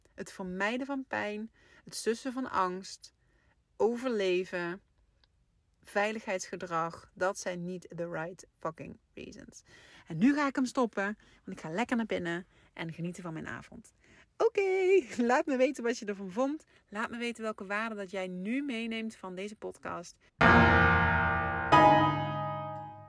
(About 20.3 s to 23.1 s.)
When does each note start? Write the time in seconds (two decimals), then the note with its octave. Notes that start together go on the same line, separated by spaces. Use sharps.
20.41 D#1 C2 F2 A#2 E3
21.72 G#2 D3 D#4 G#5 B5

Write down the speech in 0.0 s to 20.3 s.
Het vermijden van pijn, het sussen van angst, overleven, veiligheidsgedrag, dat zijn niet the right fucking reasons. En nu ga ik hem stoppen, want ik ga lekker naar binnen en genieten van mijn avond. Oké, laat me weten wat je ervan vond. Laat me weten welke waarde dat jij nu meeneemt van deze podcast.